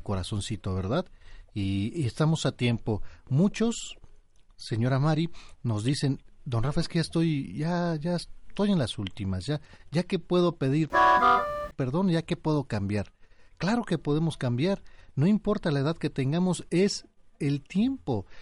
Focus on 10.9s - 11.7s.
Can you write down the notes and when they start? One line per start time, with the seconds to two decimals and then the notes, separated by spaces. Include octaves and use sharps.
10.93 E4 F#4 C#5 D5
11.20 B3 G4 F5
11.37 D5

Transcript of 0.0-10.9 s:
corazoncito, ¿verdad? Y, estamos a tiempo. Muchos, señora Mari, nos dicen, don Rafa, es que ya estoy, ya, ya estoy en las últimas, ya, ya que puedo pedir